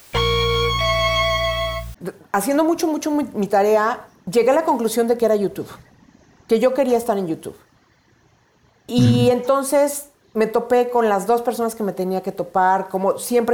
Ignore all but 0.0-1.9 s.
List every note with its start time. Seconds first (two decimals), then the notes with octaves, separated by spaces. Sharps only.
0.15 A#1 A#4 C#6
0.81 E5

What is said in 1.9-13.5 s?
haciendo mucho, mucho mi, tarea, llegué a la conclusión de que era YouTube, que yo quería estar en YouTube. Y entonces me topé con las dos personas que me tenía que topar, como siempre